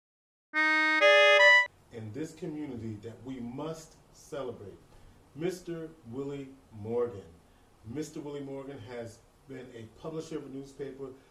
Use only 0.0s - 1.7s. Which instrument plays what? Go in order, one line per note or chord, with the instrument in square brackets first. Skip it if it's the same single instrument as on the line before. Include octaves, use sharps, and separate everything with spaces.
[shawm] D#4
[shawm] G#4 [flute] D5
[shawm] B5